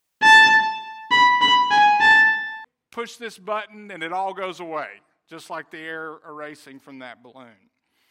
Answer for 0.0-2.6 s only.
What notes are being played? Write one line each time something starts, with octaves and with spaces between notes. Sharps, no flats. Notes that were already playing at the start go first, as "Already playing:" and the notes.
A5
B5
B5
G#5
A5